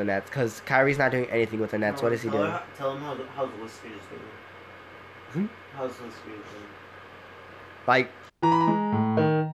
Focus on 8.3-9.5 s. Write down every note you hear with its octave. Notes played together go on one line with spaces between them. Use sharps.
E3 A#5
B5
A#5
G#3
A2
D#3